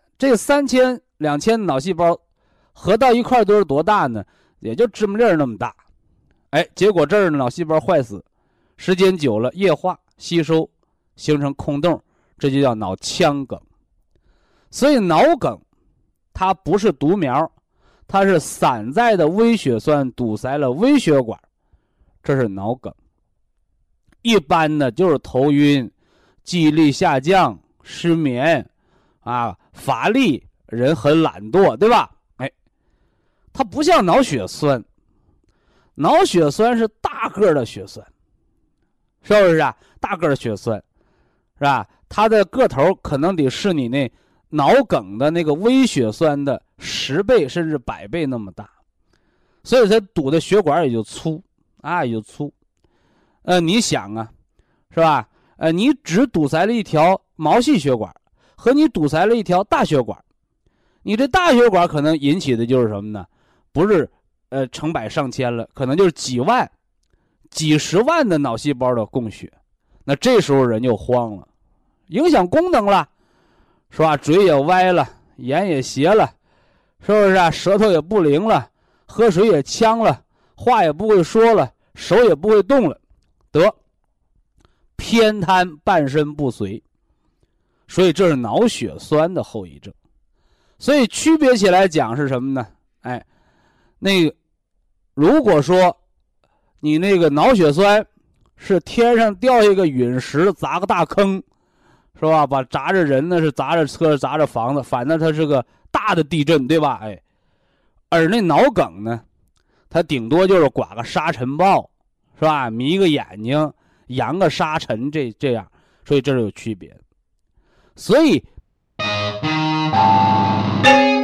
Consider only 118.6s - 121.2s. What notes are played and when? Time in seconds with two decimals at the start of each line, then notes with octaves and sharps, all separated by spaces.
119.00 G#2 D#5
119.43 D#3
119.93 C2 G#2 G5 A5
120.84 C4 G#4 C5 C#5 G#5 C#7